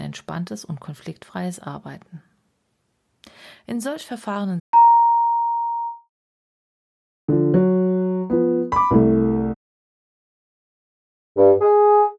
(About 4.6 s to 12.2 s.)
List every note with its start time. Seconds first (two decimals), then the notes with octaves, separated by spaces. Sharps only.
4.73 A#5
7.28 D3 F3
7.54 F#3
8.30 F3 B3
8.72 B5 D6
8.91 C2 A3
11.37 G2
11.60 G#4